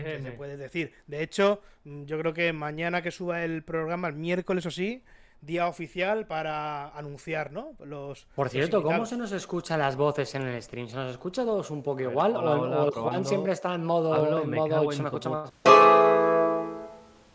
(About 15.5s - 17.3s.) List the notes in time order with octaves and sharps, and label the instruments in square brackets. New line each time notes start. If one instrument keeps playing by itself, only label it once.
[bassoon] E3 [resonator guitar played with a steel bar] A3 G#4 [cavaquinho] C5 E5 D6